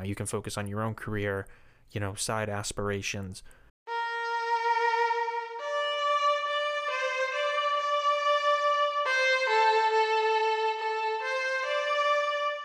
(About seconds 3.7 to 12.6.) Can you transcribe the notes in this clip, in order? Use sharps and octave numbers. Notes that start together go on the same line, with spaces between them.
A#4
D5
D5
C5
D5
D5
C5
A4
A4
A4
C5
D5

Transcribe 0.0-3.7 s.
You can focus on your own career, you know, side aspirations,